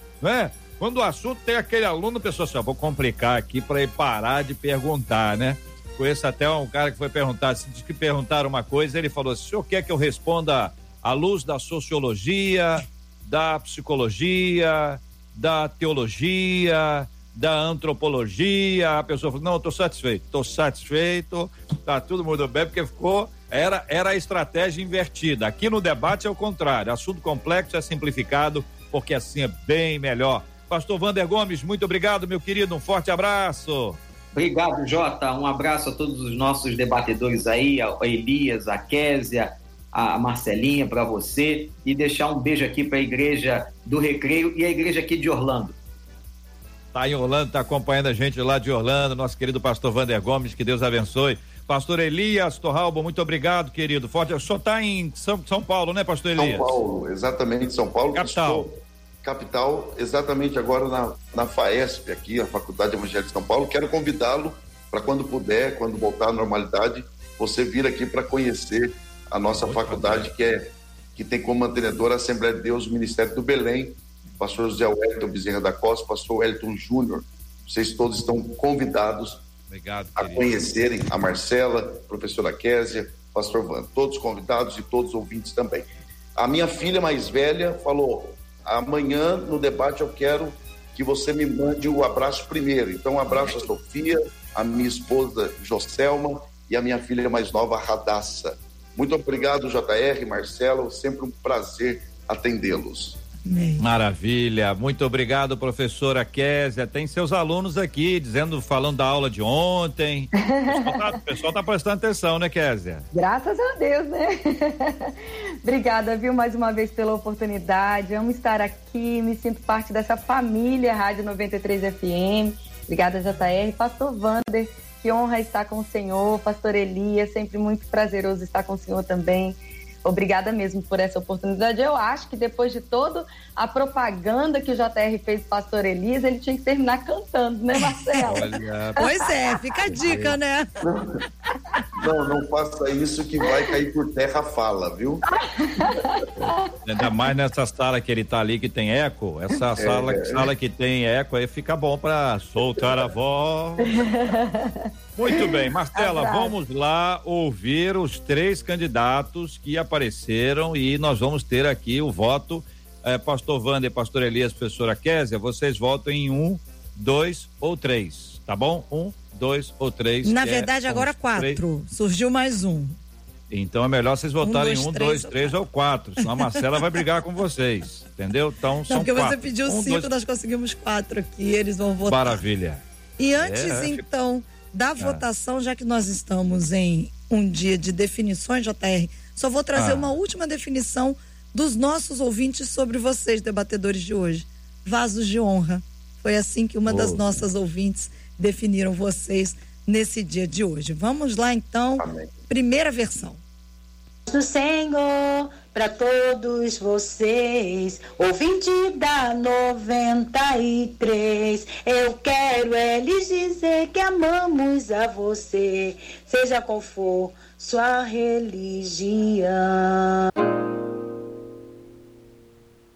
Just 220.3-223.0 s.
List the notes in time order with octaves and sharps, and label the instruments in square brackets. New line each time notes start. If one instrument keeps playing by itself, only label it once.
[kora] A#2 G#3 C4 D#4